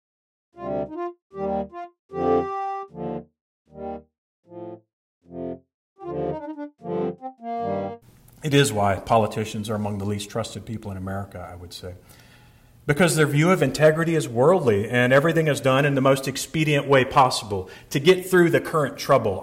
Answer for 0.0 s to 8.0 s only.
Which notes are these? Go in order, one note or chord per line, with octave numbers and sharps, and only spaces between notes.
D2 C3 G3 F4
D#4
F4
D#2 D#3 G3 G4
F4
F2 D3 F3 G4
D#2 D3 F3
D#2 D#3 G3
A2 F3
F2 C3 F3
G4
D#2 D3 F3 F4
D#4
D4
D#4
D4
G2 D3 F3 A#3
C4
C4
A#3
G2 D#3 G3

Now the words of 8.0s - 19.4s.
It is why politicians are among the least trusted people in America, I would say. Because their view of integrity is worldly and everything is done in the most expedient way possible to get through the current trouble.